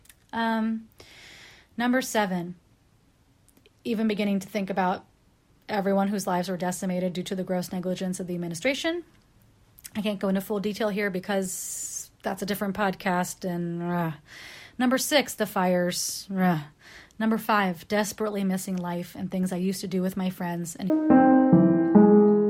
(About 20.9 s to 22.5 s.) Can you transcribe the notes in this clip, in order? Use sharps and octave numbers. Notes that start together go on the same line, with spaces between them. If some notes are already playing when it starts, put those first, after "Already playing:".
Already playing: D#4
C4
E3
G#3